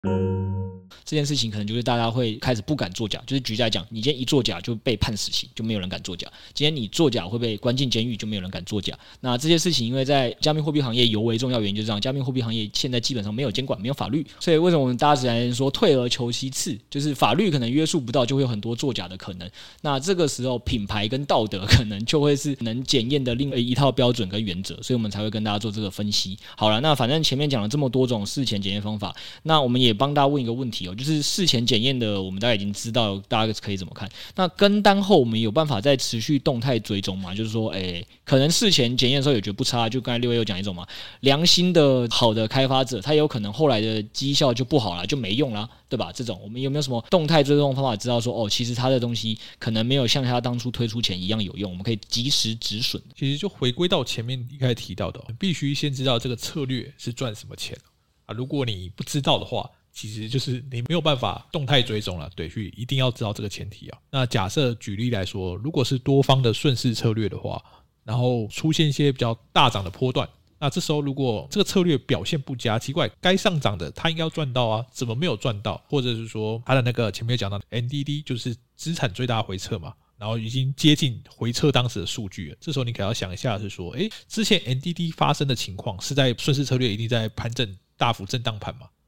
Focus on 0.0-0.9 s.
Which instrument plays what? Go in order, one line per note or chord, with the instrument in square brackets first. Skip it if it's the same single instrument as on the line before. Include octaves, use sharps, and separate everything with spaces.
[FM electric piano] G2 F#3 A#4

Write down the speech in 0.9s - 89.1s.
这件事情可能就是大家会开始不敢作假。就是举例来讲，你今天一作假就被判死刑，就没有人敢作假。今天你作假会被关进监狱，就没有人敢作假。那这些事情，因为在加密货币行业尤为重要，原因就是这样。加密货币行业现在基本上没有监管，没有法律，所以为什么我们大家只能说退而求其次？就是法律可能约束不到，就会有很多作假的可能。那这个时候，品牌跟道德可能就会是能检验的另一套标准跟原则，所以我们才会跟大家做这个分析。好了，那反正前面讲了这么多种事前检验方法。那我们也帮大家问一个问题哦，就是事前检验的，我们大家已经知道大家可以怎么看。那跟单后，我们有办法再持续动态追踪吗？就是说，诶，可能事前检验的时候也觉得不差，就刚才六位又讲一种嘛，良心的好的开发者，他有可能后来的绩效就不好了，就没用了，对吧？这种我们有没有什么动态追踪方法，知道说，哦，其实他的东西可能没有像他当初推出前一样有用，我们可以及时止损。其实就回归到前面一开始提到的，必须先知道这个策略是赚什么钱。啊，如果你不知道的话，其实就是你没有办法动态追踪了。对，所以一定要知道这个前提啊。那假设举例来说，如果是多方的顺势策略的话，然后出现一些比较大涨的波段，那这时候如果这个策略表现不佳，奇怪，该上涨的它应该要赚到啊，怎么没有赚到？或者是说它的那个前面讲到的 NDD 就是资产最大回撤嘛，然后已经接近回撤当时的数据了，这时候你可要想一下是说，诶，之前 NDD 发生的情况是在顺势策略一定在盘整。大幅震荡盘嘛，